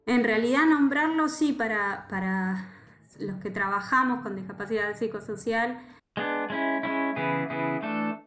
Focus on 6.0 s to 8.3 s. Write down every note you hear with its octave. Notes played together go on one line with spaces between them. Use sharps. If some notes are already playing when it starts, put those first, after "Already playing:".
G#3 B3 D4
G#3 C#4 E4
G#3 C#4 E4
C#3 E3 B3 E4 G#4
C#3 E3 B3 E4 G#4
E3 A3 D4 A4